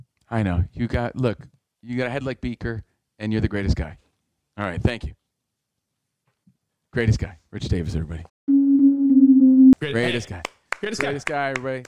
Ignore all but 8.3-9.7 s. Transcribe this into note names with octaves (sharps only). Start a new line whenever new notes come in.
C#4
C#4
C4
C4